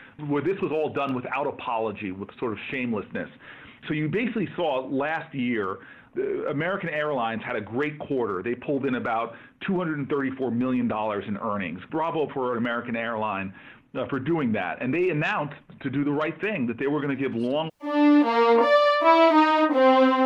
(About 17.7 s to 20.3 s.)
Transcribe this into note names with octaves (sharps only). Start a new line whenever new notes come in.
D4
A#3
D5
E4
D#4
C4